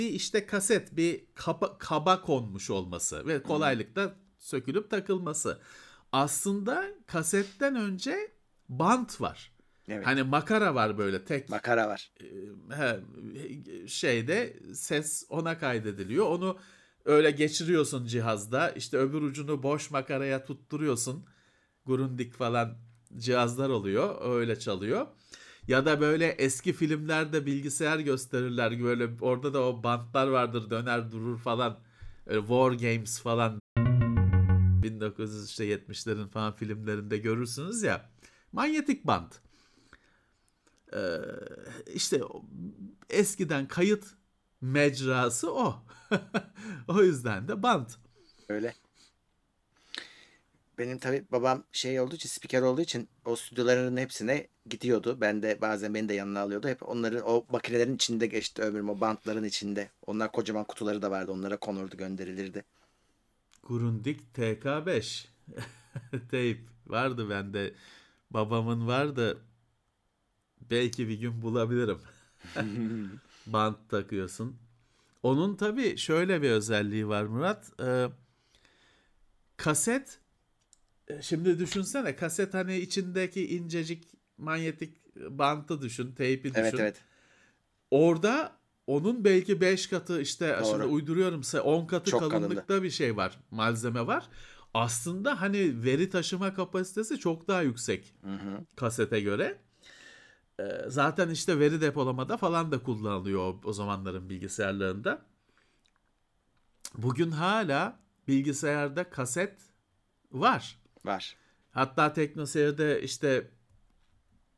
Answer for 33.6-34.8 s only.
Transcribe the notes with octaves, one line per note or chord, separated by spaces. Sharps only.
A#2
B2
A#2
F#2
F#2
F#2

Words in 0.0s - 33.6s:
bir işte kaset bir kaba, kaba konmuş olması ve kolaylıkla sökülüp takılması aslında kasetten önce bant var. Evet. Hani makara var böyle tek. Makara var. E, he, şeyde ses ona kaydediliyor. Onu öyle geçiriyorsun cihazda. İşte öbür ucunu boş makaraya tutturuyorsun. Grundig falan cihazlar oluyor. Öyle çalıyor. Ya da böyle eski filmlerde bilgisayar gösterirler. Böyle orada da o bantlar vardır döner durur falan War Games falan